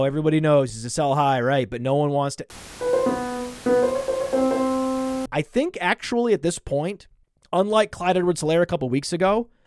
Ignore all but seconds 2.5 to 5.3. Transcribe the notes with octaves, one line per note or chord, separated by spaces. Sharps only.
B4
C5
B3 B4
B3 B4
C5
C#5
C5
C#5
C4 C5
C4 C5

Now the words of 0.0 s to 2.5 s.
Everybody knows he's a sell high, right? But no one wants to.